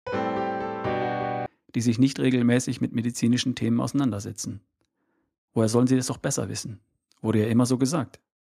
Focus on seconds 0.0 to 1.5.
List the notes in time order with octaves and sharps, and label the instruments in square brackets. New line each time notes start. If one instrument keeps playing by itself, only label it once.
[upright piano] B4
A2 G3 C4 A4
G4
A4
B2 G3 D4 G4
F#4
G4